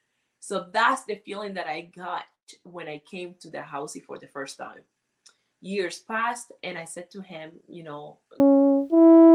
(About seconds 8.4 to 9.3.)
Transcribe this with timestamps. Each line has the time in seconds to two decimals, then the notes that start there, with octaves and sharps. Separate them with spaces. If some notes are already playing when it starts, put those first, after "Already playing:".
Already playing: C#4
8.93 E4